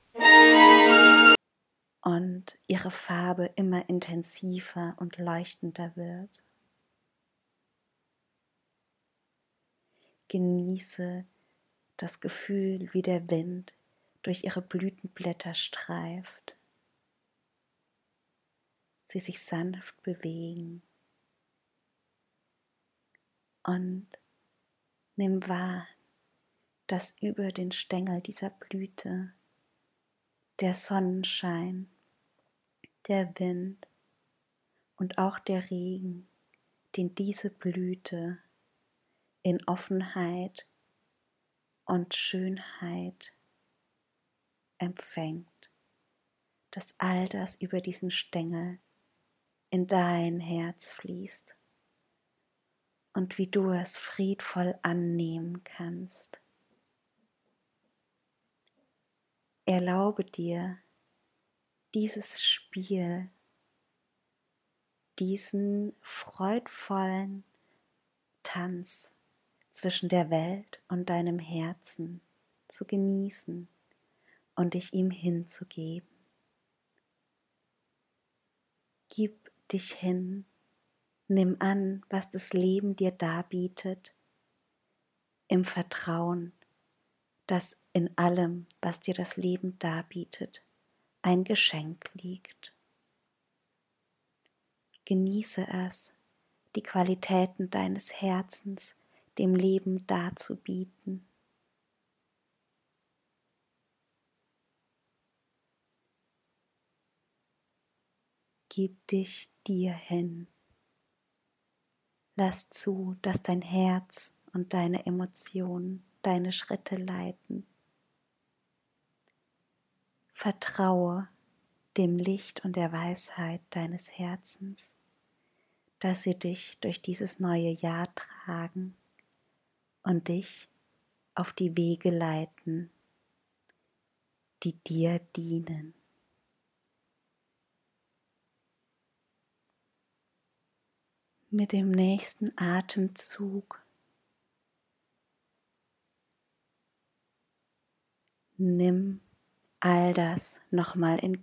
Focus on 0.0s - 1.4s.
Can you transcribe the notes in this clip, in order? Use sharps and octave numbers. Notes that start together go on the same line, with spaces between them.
A#3 D#4 G#4 A#5
B5
F6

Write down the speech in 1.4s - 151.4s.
und ihre Farbe immer intensiver und leuchtender wird. Genieße das Gefühl, wie der Wind durch ihre Blütenblätter streift, sie sich sanft bewegen und Nimm wahr, dass über den Stängel dieser Blüte der Sonnenschein, der Wind und auch der Regen, den diese Blüte in Offenheit und Schönheit empfängt, dass all das über diesen Stängel in dein Herz fließt und wie du es friedvoll annehmen kannst. Erlaube dir dieses Spiel, diesen freudvollen Tanz zwischen der Welt und deinem Herzen zu genießen und dich ihm hinzugeben. Gib dich hin Nimm an, was das Leben dir darbietet, im Vertrauen, dass in allem, was dir das Leben darbietet, ein Geschenk liegt. Genieße es, die Qualitäten deines Herzens dem Leben darzubieten. Gib dich dir hin. Lass zu, dass dein Herz und deine Emotionen deine Schritte leiten. Vertraue, dem Licht und der Weisheit deines Herzens, dass sie dich durch dieses neue Jahr tragen und dich auf die Wege leiten, die dir dienen. Mit dem nächsten Atemzug nimm all das nochmal in